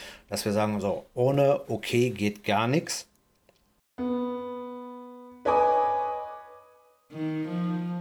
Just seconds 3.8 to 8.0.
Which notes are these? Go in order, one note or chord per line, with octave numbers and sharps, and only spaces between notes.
B3
B4 C#5 D#5 G#5 D6 D#6
D#3
F3